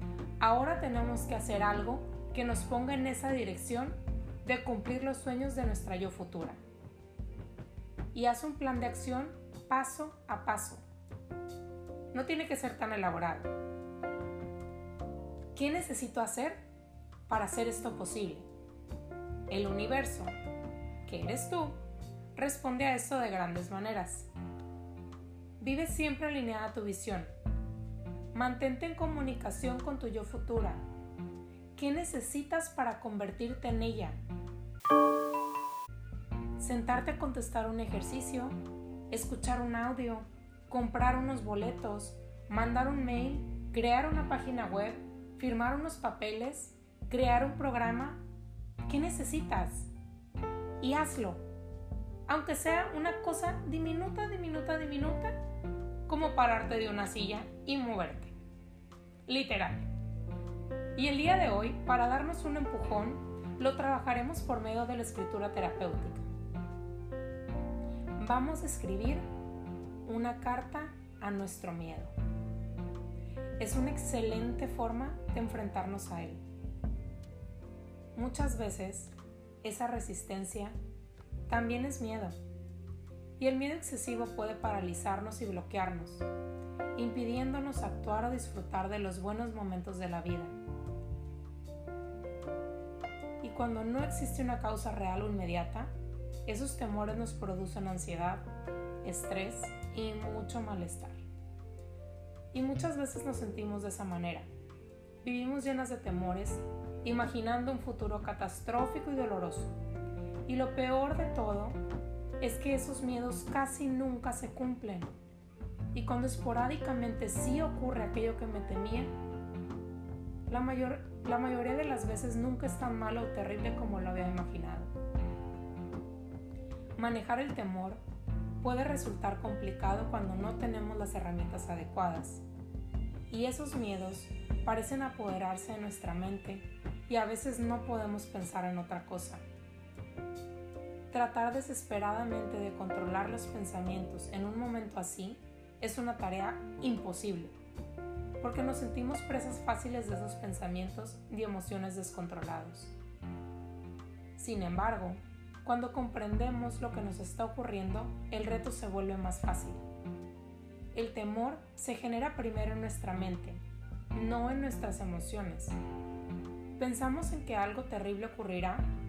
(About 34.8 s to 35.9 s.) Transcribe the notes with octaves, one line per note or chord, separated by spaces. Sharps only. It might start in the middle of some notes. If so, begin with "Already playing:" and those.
D6
D4 A4 D5 C#6
B5
B5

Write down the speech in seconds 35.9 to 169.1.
Sentarte a contestar un ejercicio escuchar un audio, comprar unos boletos, mandar un mail, crear una página web, firmar unos papeles, crear un programa. ¿Qué necesitas? Y hazlo. Aunque sea una cosa diminuta, diminuta, diminuta, como pararte de una silla y moverte. Literal. Y el día de hoy, para darnos un empujón, lo trabajaremos por medio de la escritura terapéutica vamos a escribir una carta a nuestro miedo. es una excelente forma de enfrentarnos a él. Muchas veces esa resistencia también es miedo. Y el miedo excesivo puede paralizarnos y bloquearnos, impidiéndonos actuar o disfrutar de los buenos momentos de la vida. Y cuando no existe una causa real o inmediata, esos temores nos producen ansiedad, estrés y mucho malestar. Y muchas veces nos sentimos de esa manera. Vivimos llenas de temores, imaginando un futuro catastrófico y doloroso. Y lo peor de todo es que esos miedos casi nunca se cumplen. Y cuando esporádicamente sí ocurre aquello que me temía, la, mayor, la mayoría de las veces nunca es tan malo o terrible como lo había imaginado. Manejar el temor puede resultar complicado cuando no tenemos las herramientas adecuadas. Y esos miedos parecen apoderarse de nuestra mente y a veces no podemos pensar en otra cosa. Tratar desesperadamente de controlar los pensamientos en un momento así es una tarea imposible, porque nos sentimos presas fáciles de esos pensamientos y emociones descontrolados. Sin embargo, cuando comprendemos lo que nos está ocurriendo, el reto se vuelve más fácil. El temor se genera primero en nuestra mente, no en nuestras emociones. Pensamos en que algo terrible ocurrirá